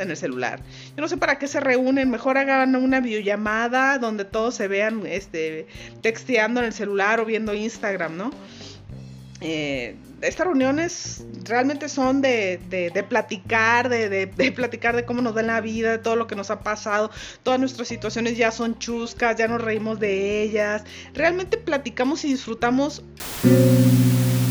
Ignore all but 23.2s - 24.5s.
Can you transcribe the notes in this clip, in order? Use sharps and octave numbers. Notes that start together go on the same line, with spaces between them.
B2 F#3 C4